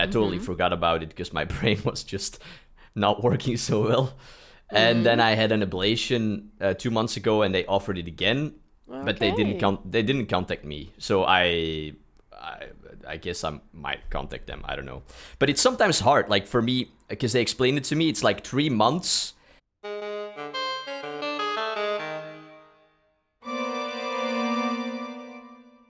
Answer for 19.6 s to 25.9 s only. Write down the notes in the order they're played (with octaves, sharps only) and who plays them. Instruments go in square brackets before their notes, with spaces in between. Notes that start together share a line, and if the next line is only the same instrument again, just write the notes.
[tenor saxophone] G#3
G#3
D3
C5
C#4
D3
D4
G#4
A3
G#3
D#3
[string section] A#3 B3 B4 C5 D5 D6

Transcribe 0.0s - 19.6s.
I totally forgot about it because my brain was just not working so well. And then I had an ablation uh, two months ago, and they offered it again, but they didn't con- they didn't contact me. So I, I, I guess I might contact them. I don't know, but it's sometimes hard. Like for me, because they explained it to me, it's like three months,